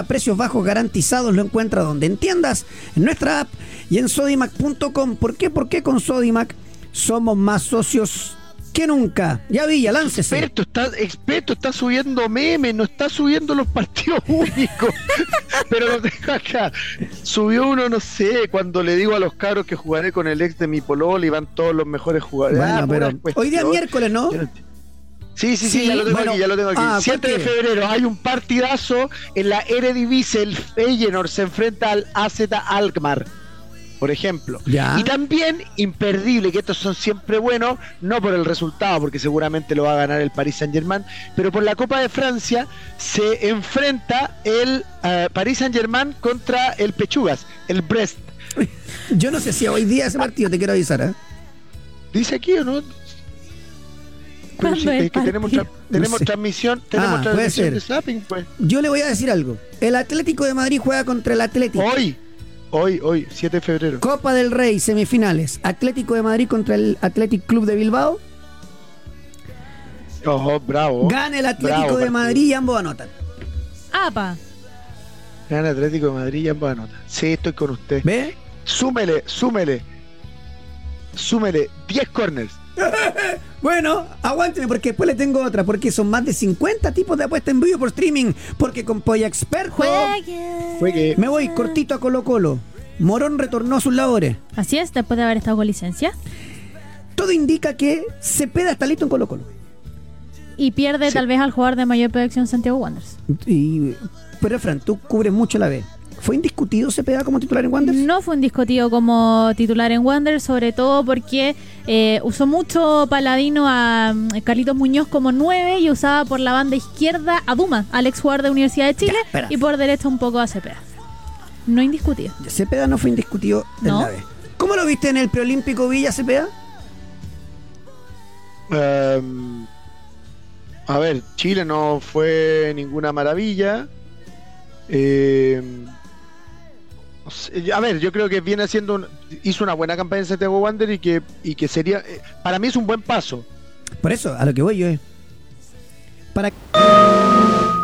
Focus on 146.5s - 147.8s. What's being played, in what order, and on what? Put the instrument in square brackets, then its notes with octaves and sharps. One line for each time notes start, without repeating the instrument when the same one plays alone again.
[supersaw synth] B2 F3 A3 [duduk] G3 [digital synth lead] D#5 [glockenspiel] D#6